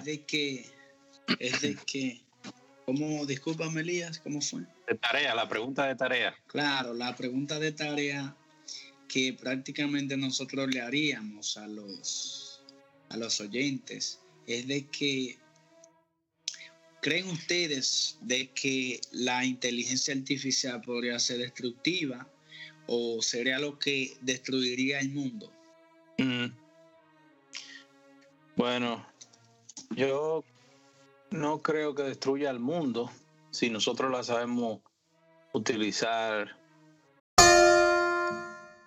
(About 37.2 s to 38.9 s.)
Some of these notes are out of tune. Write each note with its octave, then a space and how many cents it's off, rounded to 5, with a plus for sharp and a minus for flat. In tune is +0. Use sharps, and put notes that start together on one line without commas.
F4 +0 D#5 -35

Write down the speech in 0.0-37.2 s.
Es de que, es de que ¿Cómo, discúlpame Elías, cómo fue? De tarea, la pregunta de tarea. Claro, la pregunta de tarea que prácticamente nosotros le haríamos a los, a los oyentes es de que ¿Creen ustedes de que la inteligencia artificial podría ser destructiva o sería lo que destruiría el mundo? Mm. Bueno, yo no creo que destruya el mundo si nosotros la sabemos utilizar